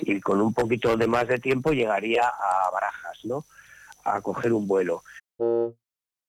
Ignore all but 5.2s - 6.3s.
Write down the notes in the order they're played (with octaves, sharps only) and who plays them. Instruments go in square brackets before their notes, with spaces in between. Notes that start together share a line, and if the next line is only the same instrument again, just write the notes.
[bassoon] A#2